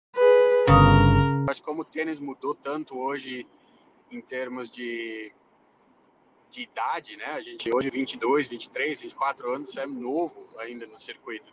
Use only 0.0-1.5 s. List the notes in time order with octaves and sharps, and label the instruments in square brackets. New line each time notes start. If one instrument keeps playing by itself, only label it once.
[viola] G#4 B4
[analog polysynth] G1 [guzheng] C#3 [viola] A#4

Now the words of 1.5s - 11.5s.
acho que como o tênis mudou tanto hoje em termos de, de idade, né? A gente hoje 22, 23, 24 anos, você é novo ainda no circuito.